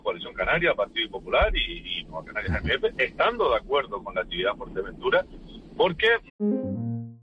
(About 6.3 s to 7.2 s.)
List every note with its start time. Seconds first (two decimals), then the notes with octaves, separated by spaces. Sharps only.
6.40 G#3
6.51 C4
6.63 G2
6.75 A#2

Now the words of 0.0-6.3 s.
Coalición Canaria, Partido Popular y, y Nueva Canarias MF, estando de acuerdo con la actividad Fuerteventura, porque